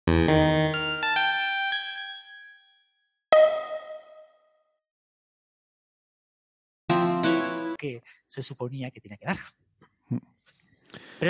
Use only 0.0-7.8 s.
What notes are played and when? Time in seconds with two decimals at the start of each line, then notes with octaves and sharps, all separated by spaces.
0.07 E2
0.28 D#3
0.74 F6
1.03 A5
1.16 G5
1.72 G#6
3.32 D#5
6.90 F3 C4 E5
7.23 E4 B4 C#5 E5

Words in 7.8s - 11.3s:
que se suponía que tenía que dar. Pero